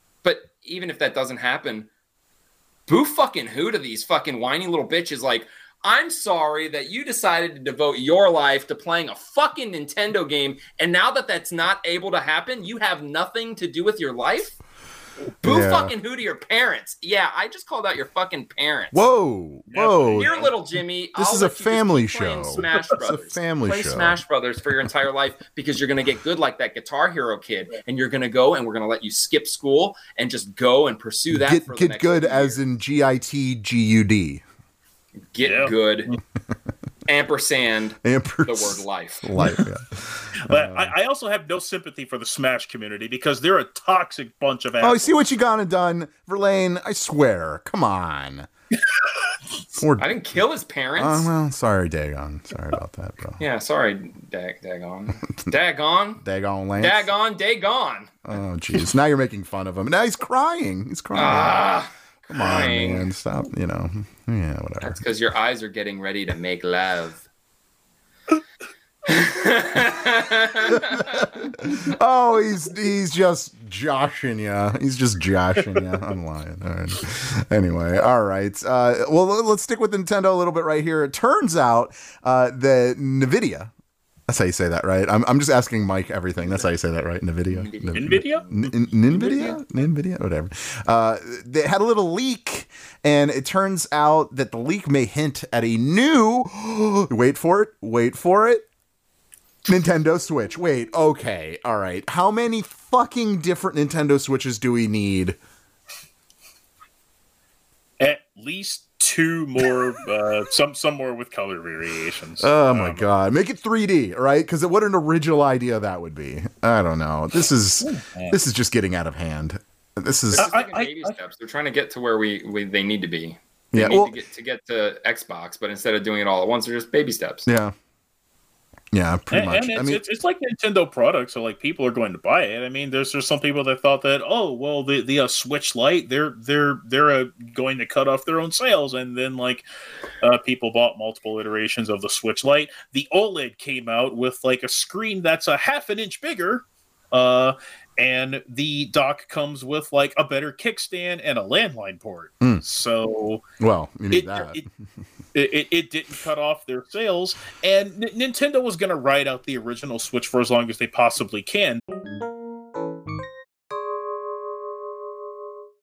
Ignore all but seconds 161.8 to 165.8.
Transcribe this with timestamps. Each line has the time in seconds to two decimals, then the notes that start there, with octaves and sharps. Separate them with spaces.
161.89 F#3 G3 D#5
162.04 G#2 D4 G#6
162.21 A#3 A#4 F5
162.74 E3 C#4 A4 B4
163.06 G#1 D#3 C#6 D6 C#7
163.19 C5 A#6
163.71 G#4 D5 C6 C#6 D#6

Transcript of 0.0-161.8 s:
but even if that doesn't happen, boo fucking who to these fucking whiny little bitches. Like, I'm sorry that you decided to devote your life to playing a fucking Nintendo game, and now that that's not able to happen, you have nothing to do with your life. Boo Yeah. fucking who to your parents? Yeah, I just called out your fucking parents. Whoa, whoa! Here, little Jimmy. This I'll is a let you just family show. Smash It's a Brothers. family Play show. Smash Brothers for your entire life because you're gonna get good like that Guitar Hero kid, and you're gonna go and we're gonna let you skip school and just go and pursue that. Get for the get next good as in G I T G U D. get Yeah. good. Ampersand Ampers. the word life. Life. Yeah. But I, I also have no sympathy for the Smash community because they're a toxic bunch of Oh, assholes. I see what you gone and done, Verlaine. I swear. Come on. Or, I didn't kill his parents. oh well, sorry, Dagon. Sorry about that, bro. yeah, sorry, Dag Dagon. Dagon. Dagon Lance. Dagon, Dagon. Oh, jeez. now you're making fun of him. Now he's crying. He's crying. Ah, Come on, man. Stop. You know. Yeah, whatever. That's because your eyes are getting ready to make love. oh, he's he's just joshing you. He's just joshing you. I'm lying. All right. Anyway, all right. Uh, well, let's stick with Nintendo a little bit right here. It turns out uh, that Nvidia. That's how you say that, right? I'm, I'm just asking Mike everything. That's how you say that, right? Nvidia. Nvidia. Nvidia. Nvidia. Whatever. Uh, they had a little leak, and it turns out that the leak may hint at a new. wait for it. Wait for it. Nintendo Switch. Wait, okay, all right. How many fucking different Nintendo Switches do we need? At least two more, uh, some some more with color variations. Oh my um, god, make it 3D, all right? Because what an original idea that would be. I don't know. This is this is just getting out of hand. This is I, I, baby I, steps. They're trying to get to where we, we they need to be. They yeah, need well, to get to get to Xbox, but instead of doing it all at once, they're just baby steps. Yeah, yeah, pretty and, much. And it's, I mean, it's, it's, like Nintendo products, so like people are going to buy it. I mean, there's there's some people that thought that oh well the the uh, Switch Lite they're they're they're uh, going to cut off their own sales, and then like uh, people bought multiple iterations of the Switch Lite. The OLED came out with like a screen that's a half an inch bigger, uh, and the dock comes with like a better kickstand and a landline port. Mm. So well, you need it, that. It, it, it, didn't cut off their sales, and N- Nintendo was going to ride out the original Switch for as long as they possibly can.